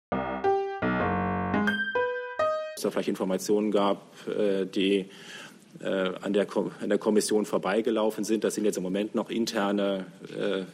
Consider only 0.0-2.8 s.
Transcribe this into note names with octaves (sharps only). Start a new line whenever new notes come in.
C2
G4
B1
F#1
G#3
G6
B4
D#5